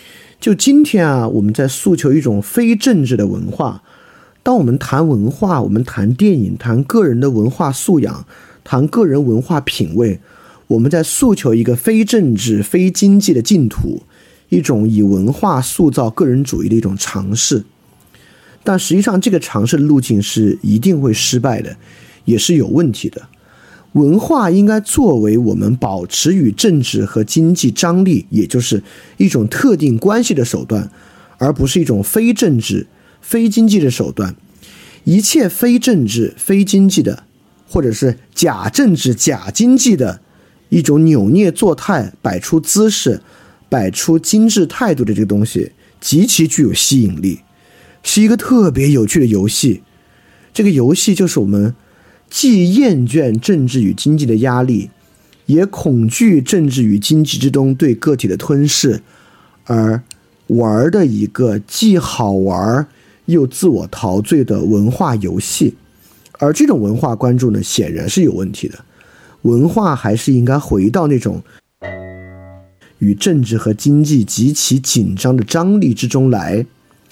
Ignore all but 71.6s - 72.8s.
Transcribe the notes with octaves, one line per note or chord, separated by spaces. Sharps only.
F#2 D5 E5 A#6 B6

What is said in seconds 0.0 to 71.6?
就今天啊，我们在诉求一种非政治的文化。当我们谈文化，我们谈电影，谈个人的文化素养，谈个人文化品味。我们在诉求一个非政治、非经济的净土，一种以文化塑造个人主义的一种尝试，但实际上这个尝试的路径是一定会失败的，也是有问题的。文化应该作为我们保持与政治和经济张力，也就是一种特定关系的手段，而不是一种非政治、非经济的手段。一切非政治、非经济的，或者是假政治、假经济的一种扭捏作态、摆出姿势、摆出精致态度的这个东西，极其具有吸引力，是一个特别有趣的游戏。这个游戏就是我们。既厌倦政治与经济的压力，也恐惧政治与经济之中对个体的吞噬，而玩的一个既好玩又自我陶醉的文化游戏。而这种文化关注呢，显然是有问题的。文化还是应该回到那种